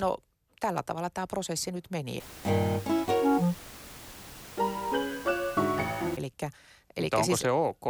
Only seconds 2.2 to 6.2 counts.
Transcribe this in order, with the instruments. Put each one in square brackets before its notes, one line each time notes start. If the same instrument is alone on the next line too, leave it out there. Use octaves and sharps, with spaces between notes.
[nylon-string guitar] G2 A#2 D#3
C#4 E4
F#4 A#4 C#5
[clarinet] C#4
F3
[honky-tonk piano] G3 A#4 A#5 B5
C#4 G#4 B4 G6 F#7
F4 C#5 D6 F#6 E7
G#2 D3 F#4 E5 C#6
A1 C#7
F2 E3 F3